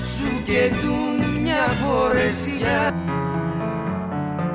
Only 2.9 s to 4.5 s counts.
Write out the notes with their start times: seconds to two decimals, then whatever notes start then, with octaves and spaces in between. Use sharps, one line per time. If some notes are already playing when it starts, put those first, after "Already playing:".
Already playing: F2 E3
3.08 C#3
3.34 E3
3.60 A3
3.86 F#2
4.12 D3
4.39 F3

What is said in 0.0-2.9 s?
σου κεντούν μια φορεσιά